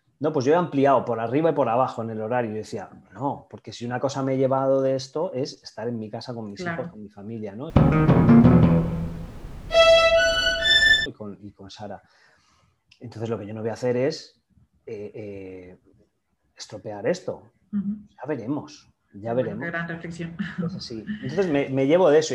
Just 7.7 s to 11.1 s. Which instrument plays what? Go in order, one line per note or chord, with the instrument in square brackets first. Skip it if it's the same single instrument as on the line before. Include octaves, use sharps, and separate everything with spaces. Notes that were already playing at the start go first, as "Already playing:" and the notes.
[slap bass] E1 D2
D#3
E1 F2 C#3
A#2 D3 A#3
E2 B2 F3 F#3
E2
[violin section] E5
F#6
A6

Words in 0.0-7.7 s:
no, pues yo he ampliado por arriba y por abajo en el horario. Y decía, no, porque si una cosa me he llevado de esto es estar en mi casa con mis hijos, con mi familia, ¿no?